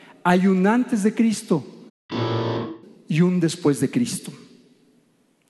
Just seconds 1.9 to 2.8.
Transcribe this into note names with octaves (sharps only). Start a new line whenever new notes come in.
A#2 E4 G4 A4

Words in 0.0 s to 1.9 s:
Hay un antes de Cristo